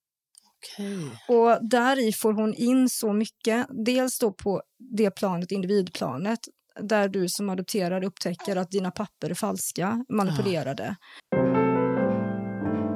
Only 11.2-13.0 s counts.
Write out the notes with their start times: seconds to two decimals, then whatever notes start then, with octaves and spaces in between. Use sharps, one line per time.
11.32 C2 C3 F#3 C5
11.54 A4
11.75 B4
11.97 A2 G3 C5
12.61 G2 D#3 A3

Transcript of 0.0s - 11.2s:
okej. Och där i får hon in så mycket, dels då på det planet, individplanet, där du som adopterad upptäcker att dina papper är falska, manipulerade.